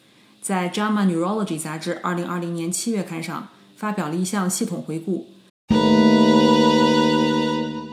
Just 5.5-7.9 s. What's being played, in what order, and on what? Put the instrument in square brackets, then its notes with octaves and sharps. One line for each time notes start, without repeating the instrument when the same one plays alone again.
[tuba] D#2 [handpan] A3 [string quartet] B4 A#5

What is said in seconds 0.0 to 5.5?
在《JAMA Neurology》杂志2020年7月刊上发表了一项系统回顾，